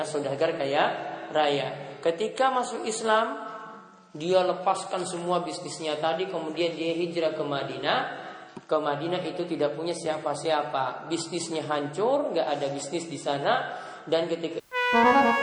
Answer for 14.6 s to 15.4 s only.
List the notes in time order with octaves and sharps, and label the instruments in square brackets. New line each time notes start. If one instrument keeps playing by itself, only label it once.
[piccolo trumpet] B4
[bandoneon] A#3
[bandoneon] B3 [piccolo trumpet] C#5
[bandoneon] C#4
A#3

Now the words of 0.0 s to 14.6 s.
saudagar kaya raya. Ketika masuk Islam, dia lepaskan semua bisnisnya tadi, kemudian dia hijrah ke Madinah. Ke Madinah itu tidak punya siapa-siapa, bisnisnya hancur, nggak ada bisnis di sana, dan ketika